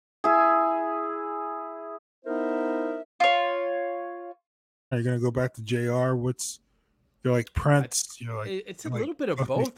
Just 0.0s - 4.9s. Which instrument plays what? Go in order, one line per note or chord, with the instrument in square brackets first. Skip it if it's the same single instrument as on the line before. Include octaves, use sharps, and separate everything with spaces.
[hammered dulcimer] E4 G#4
[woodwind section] B3 D#4 E4 A#4 C5 E5
[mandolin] F4 C#5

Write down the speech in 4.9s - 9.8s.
Are you gonna go back to JR? What's you're like Prince, you're like it's a like, little bit of both.